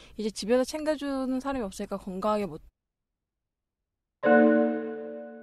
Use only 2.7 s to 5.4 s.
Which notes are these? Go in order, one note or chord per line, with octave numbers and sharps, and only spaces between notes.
A#3 D#4 A4 C5 D5 C6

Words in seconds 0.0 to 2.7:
이제 집에서 챙겨주는 사람이 없으니까 건강하게